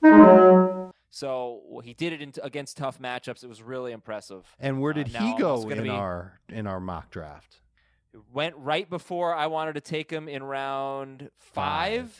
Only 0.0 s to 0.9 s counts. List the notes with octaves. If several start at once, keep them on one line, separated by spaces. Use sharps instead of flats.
D#4
G#3
F#3